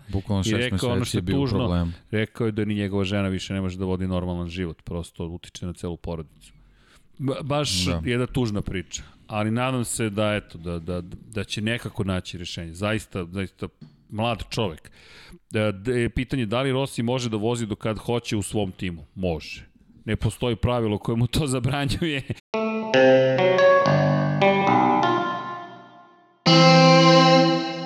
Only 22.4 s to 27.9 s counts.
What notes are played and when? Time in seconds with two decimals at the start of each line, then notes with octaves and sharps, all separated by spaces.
22.54 A3
22.94 C3
23.38 F#3
23.58 C#5
23.86 G1
24.42 G3
24.67 B1
25.03 F4
26.47 E3 C4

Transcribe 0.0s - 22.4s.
Bukvalno šest meseci ono što je bio tužno, problem. Rekao je da ni njegova žena više ne može da vodi normalan život, prosto utiče na celu porodicu. Ba, baš da. jedna tužna priča, ali nadam se da eto da da da će nekako naći rešenje. Zaista zaista mlad čovek. Je pitanje da li Rossi može da vozi do kad hoće u svom timu. Može. Ne postoji pravilo koje mu to zabranjuje.